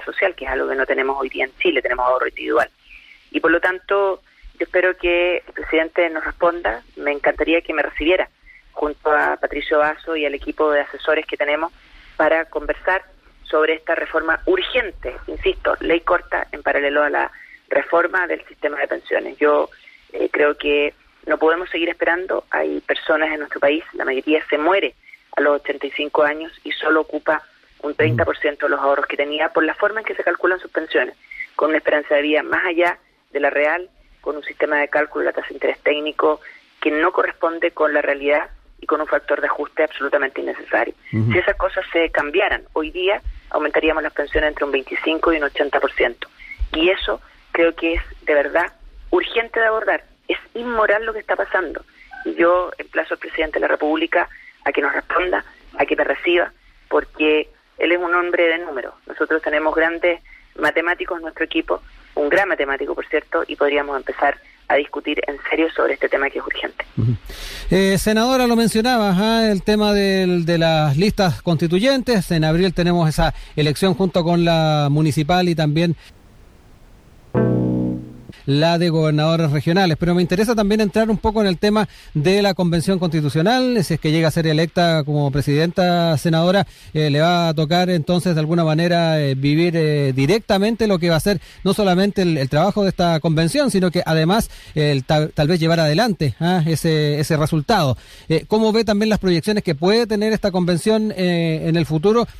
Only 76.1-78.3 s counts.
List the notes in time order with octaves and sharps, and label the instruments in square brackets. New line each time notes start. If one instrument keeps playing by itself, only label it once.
[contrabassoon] B1 [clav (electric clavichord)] B2 A3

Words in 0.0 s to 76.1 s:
social, que es algo que no tenemos hoy día en Chile, tenemos ahorro individual. Y por lo tanto, yo espero que el presidente nos responda, me encantaría que me recibiera junto a Patricio Vaso y al equipo de asesores que tenemos para conversar sobre esta reforma urgente, insisto, ley corta en paralelo a la reforma del sistema de pensiones. Yo eh, creo que no podemos seguir esperando. Hay personas en nuestro país, la mayoría se muere a los 85 años y solo ocupa un 30% de los ahorros que tenía por la forma en que se calculan sus pensiones, con una esperanza de vida más allá de la real, con un sistema de cálculo de la tasa de interés técnico que no corresponde con la realidad con un factor de ajuste absolutamente innecesario. Si esas cosas se cambiaran hoy día, aumentaríamos las pensiones entre un 25 y un 80%. Y eso creo que es de verdad urgente de abordar. Es inmoral lo que está pasando. Y yo emplazo al presidente de la República a que nos responda, a que me reciba, porque él es un hombre de números. Nosotros tenemos grandes matemáticos en nuestro equipo, un gran matemático, por cierto, y podríamos empezar a discutir en serio sobre este tema que es urgente. Eh, senadora, lo mencionaba, ¿ah? el tema de las listas constituyentes. En abril tenemos esa elección junto con la municipal y también